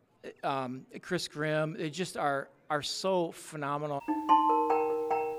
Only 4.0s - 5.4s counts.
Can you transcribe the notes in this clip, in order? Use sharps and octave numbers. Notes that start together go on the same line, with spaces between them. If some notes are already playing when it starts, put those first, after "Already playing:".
Already playing: A#5
D#4
D#4 A5 C6
A#4
A#4 G5 A#5
A#4
A#4 G5 A#5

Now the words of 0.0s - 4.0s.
um, Chris Grimm, they just are are so phenomenal.